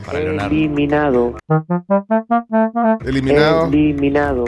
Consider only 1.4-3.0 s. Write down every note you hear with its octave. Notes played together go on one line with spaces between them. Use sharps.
D#3
F3
G3
A3
A#3
A3
A#3
A3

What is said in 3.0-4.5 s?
Eliminado. Eliminado.